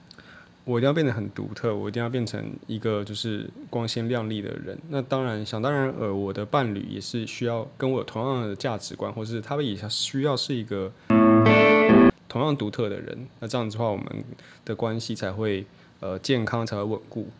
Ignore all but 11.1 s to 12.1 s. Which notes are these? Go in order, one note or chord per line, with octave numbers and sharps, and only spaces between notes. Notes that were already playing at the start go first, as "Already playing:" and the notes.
Already playing: A2 B3
A3 D4
A2 G3 B3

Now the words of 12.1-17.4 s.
同样独特的人。那这样子的话，我们的关系才会呃健康，才会稳固。